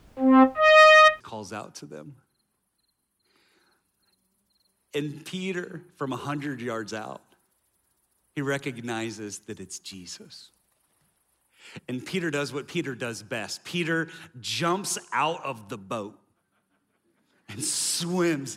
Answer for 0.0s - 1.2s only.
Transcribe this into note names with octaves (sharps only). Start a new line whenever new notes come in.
C4
D#5